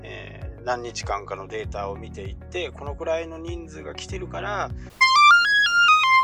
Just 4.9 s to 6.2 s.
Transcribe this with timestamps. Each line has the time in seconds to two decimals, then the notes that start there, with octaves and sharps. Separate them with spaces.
5.01 C6
5.16 D6
5.31 F6
5.45 G#6
5.66 F6
5.88 D#6
6.03 C6